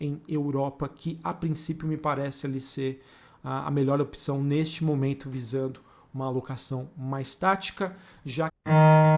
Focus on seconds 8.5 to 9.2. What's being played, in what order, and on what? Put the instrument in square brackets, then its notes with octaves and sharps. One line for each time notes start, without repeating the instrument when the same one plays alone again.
[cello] D#3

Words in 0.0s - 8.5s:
em Europa, que a princípio me parece ali ser a melhor opção neste momento, visando uma alocação mais tática, já